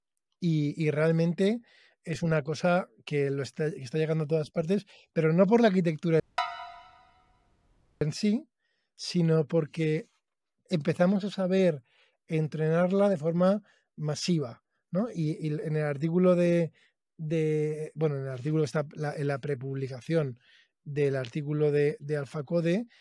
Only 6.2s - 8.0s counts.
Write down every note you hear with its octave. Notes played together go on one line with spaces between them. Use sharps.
F5 F#5 A#5 B5 D#6 E6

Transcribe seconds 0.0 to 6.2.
y, realmente es una cosa que, lo está, llegando a todas partes, pero no por la arquitectura